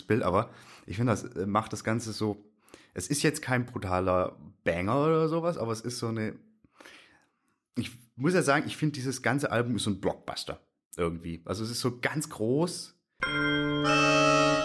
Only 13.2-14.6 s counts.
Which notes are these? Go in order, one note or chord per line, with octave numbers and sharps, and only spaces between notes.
D3 C5 F6
C#4 D#5 E6 F6 E7